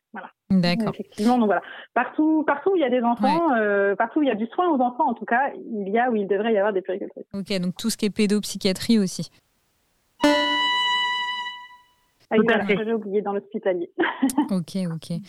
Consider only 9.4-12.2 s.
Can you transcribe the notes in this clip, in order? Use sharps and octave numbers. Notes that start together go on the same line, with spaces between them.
D4 B5